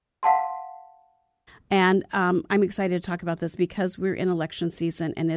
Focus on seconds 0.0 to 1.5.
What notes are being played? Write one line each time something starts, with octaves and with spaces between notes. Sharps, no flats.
F5 F#5 A5 C6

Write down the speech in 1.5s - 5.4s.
And um, I'm excited to talk about this because we're in election season and it